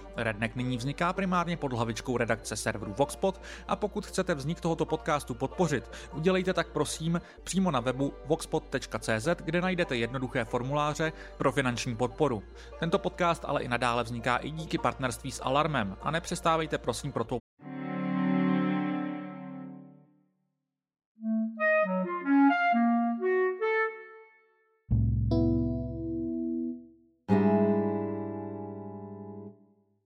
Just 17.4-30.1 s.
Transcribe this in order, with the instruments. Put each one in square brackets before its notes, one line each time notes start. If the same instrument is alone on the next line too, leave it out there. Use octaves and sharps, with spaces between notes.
[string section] D3 F#3 C4
[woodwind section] A3
D#5
F#3
F4
C#4
F5
A#3
F#4
A4
[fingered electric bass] C2 A2 C3
[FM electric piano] B3 E4
[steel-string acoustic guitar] G#2 G3 G#3 D4 E4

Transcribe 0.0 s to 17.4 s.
Redneck nyní vzniká primárně pod hlavičkou redakce serveru Voxpod a pokud chcete vznik tohoto podcastu podpořit, udělejte tak prosím přímo na webu voxpod.cz, kde najdete jednoduché formuláře pro finanční podporu. Tento podcast ale i nadále vzniká i díky partnerství s Alarmem a nepřestávejte prosím proto